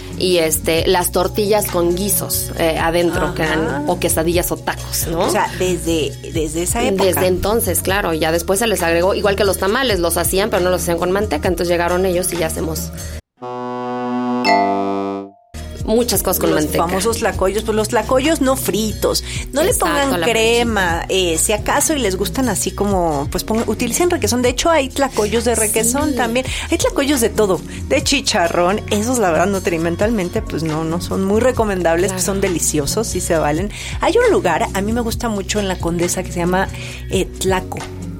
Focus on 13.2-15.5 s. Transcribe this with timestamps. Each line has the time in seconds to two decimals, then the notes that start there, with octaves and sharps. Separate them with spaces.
13.42 B2 B3
14.45 G2 E5 F5 A5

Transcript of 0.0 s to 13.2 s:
y este las tortillas con guisos eh, adentro, que eran o quesadillas o tacos, ¿no? O sea, desde, desde esa época. Desde entonces, claro, y ya después se les agregó, igual que los tamales, los hacían, pero no los hacían con manteca, entonces llegaron ellos y ya hacemos